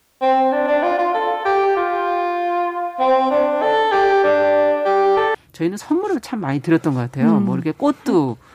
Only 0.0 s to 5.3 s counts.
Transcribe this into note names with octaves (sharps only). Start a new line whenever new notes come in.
C4
D4
D4
F4
F4
A4
G4
F4
C4
D4
A4
G4
D4
G4
A4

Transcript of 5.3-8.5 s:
저희는 선물을 참 많이 드렸던 것 같아요. 음. 뭐 이렇게 꽃도